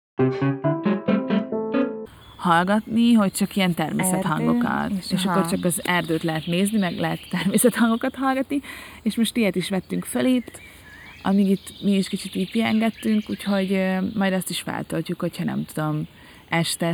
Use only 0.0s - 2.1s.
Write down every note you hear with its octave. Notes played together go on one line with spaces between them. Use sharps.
C3 G4
C#3
D3 E4
F#3 G#3
G3 A3 C4
G3 A3
A3
B3 C#4